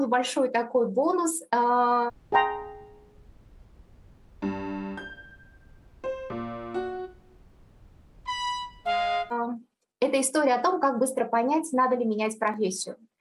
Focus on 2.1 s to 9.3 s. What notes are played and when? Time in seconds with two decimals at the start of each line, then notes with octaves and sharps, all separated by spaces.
2.32 G#4 F5 G5 A#5 C6
4.42 G2
4.97 G6
6.04 C5
6.30 A#2
6.74 F#4
8.27 B5
8.86 G#3 F5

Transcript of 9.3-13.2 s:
Это история о том, как быстро понять, надо ли менять профессию.